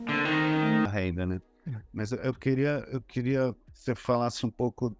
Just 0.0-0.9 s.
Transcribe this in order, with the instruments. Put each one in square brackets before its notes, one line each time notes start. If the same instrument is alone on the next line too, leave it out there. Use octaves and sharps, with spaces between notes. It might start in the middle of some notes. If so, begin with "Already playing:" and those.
Already playing: [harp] A#3
[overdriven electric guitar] D3 [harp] C4
[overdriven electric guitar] D#3
[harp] C4
C#4
A3